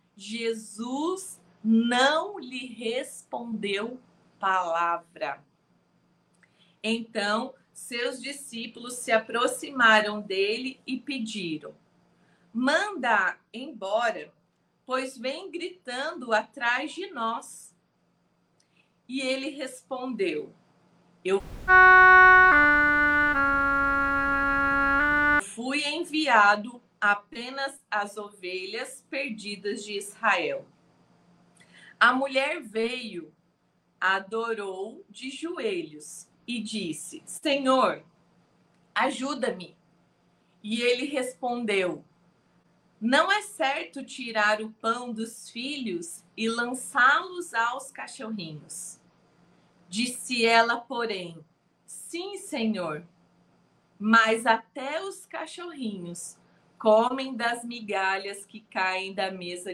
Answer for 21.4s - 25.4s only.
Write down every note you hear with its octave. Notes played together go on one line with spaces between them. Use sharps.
F#4
D4
C#4
D4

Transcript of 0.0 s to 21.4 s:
Jesus não lhe respondeu palavra. Então, seus discípulos se aproximaram dele e pediram: Manda embora, pois vem gritando atrás de nós. E ele respondeu: Eu